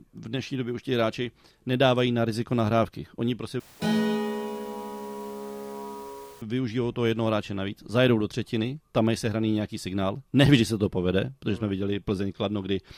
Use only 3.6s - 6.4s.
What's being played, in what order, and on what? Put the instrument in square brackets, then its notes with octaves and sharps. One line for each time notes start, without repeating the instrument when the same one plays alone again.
[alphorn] C#3 [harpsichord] G#3 [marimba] A3 [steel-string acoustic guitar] B4 D#5 G#5